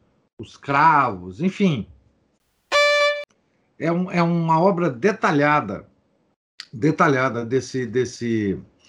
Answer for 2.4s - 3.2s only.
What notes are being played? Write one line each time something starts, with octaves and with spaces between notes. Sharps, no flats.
D5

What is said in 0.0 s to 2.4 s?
os cravos, enfim.